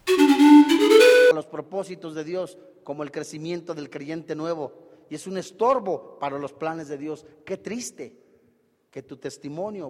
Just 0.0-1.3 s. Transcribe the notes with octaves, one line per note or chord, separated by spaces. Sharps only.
F#4
D4
C#4
D4
E4
G#4
A4
B4